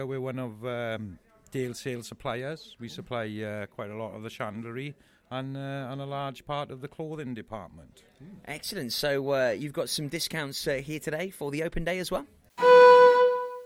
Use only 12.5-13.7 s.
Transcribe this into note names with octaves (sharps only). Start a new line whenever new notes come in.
B4